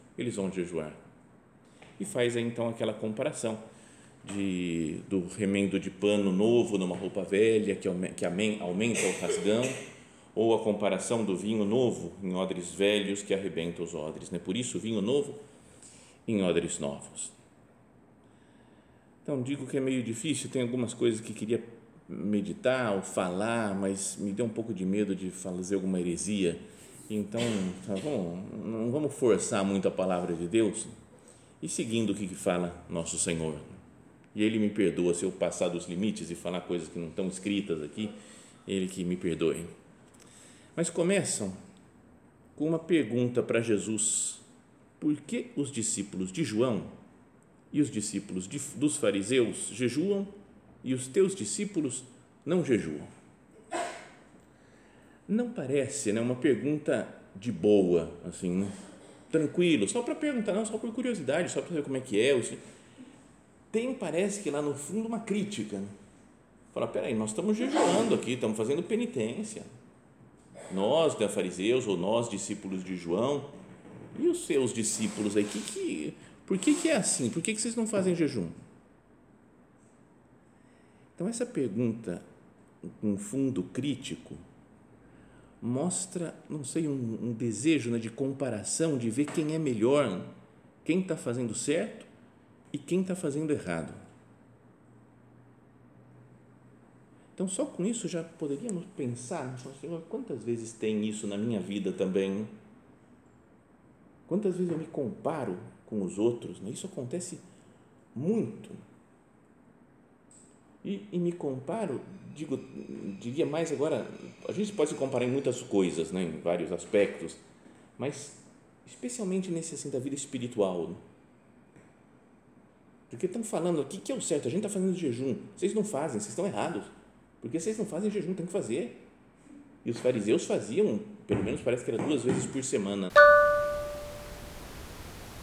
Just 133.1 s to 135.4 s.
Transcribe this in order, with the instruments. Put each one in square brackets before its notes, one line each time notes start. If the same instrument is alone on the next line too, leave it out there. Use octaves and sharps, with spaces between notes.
[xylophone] D5 D6 F#6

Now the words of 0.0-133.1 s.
eles vão jejuar. E faz então aquela comparação de, do remendo de pano novo numa roupa velha que, que aumenta o rasgão, ou a comparação do vinho novo em odres velhos que arrebenta os odres. Né? Por isso, vinho novo em odres novos. Então, digo que é meio difícil, tem algumas coisas que queria meditar ou falar, mas me deu um pouco de medo de fazer alguma heresia. Então, tá bom, não vamos forçar muito a palavra de Deus e seguindo o que fala nosso Senhor e Ele me perdoa se eu passar dos limites e falar coisas que não estão escritas aqui, Ele que me perdoe. Mas começam com uma pergunta para Jesus: por que os discípulos de João e os discípulos de, dos fariseus jejuam e os teus discípulos não jejuam? Não parece, né, uma pergunta de boa, assim, né? tranquilo, só para perguntar, não, só por curiosidade, só para ver como é que é, assim, tem, parece que lá no fundo, uma crítica. Né? Fala, peraí, nós estamos jejuando aqui, estamos fazendo penitência. Nós, né, fariseus, ou nós, discípulos de João, e os seus discípulos aí, que, que, por que, que é assim? Por que, que vocês não fazem jejum? Então, essa pergunta, um fundo crítico, mostra, não sei, um, um desejo né, de comparação, de ver quem é melhor, quem está fazendo certo e quem está fazendo errado. Então, só com isso já poderíamos pensar, Senhor, quantas vezes tem isso na minha vida também? Quantas vezes eu me comparo com os outros? Né? Isso acontece muito. E, e, me comparo, digo, diria mais agora, a gente pode se comparar em muitas coisas, né, em vários aspectos, mas especialmente nesse assim da vida espiritual. Né? Porque estão falando aqui que é o certo, a gente está fazendo jejum. Vocês não fazem, vocês estão errados. Porque vocês não fazem jejum, tem que fazer. E os fariseus faziam, pelo menos parece que era duas vezes por semana.